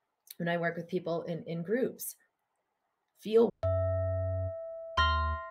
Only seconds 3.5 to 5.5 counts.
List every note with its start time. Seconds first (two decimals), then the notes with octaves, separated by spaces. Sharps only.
3.63 F#2 E5
4.97 D#2 C6 F6 A#6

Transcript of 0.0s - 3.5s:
when I work with people in, in groups, feel